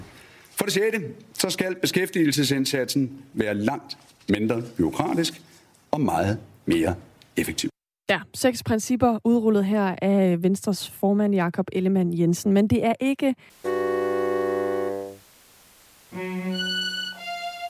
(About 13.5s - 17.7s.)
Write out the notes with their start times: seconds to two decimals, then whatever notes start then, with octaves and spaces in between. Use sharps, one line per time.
13.65 G2 F#4
16.13 F#3
16.55 F#6
17.19 F5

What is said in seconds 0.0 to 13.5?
For det sjette, så skal beskæftigelsesindsatsen være langt mindre byråkratisk og meget mere effektiv. Ja, seks principper udrullet her af Venstres formand Jakob Ellemann Jensen. Men det er ikke